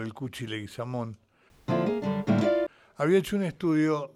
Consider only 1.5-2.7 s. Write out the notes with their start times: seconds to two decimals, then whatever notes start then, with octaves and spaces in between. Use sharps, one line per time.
1.68 D3 F3 A#3 E4 F4
1.86 A#3 G#4
2.02 F#2 D3 G3 D4
2.27 A2 D3 G3 A#3 D4 E4
2.41 E4 F4 D5 E5 F5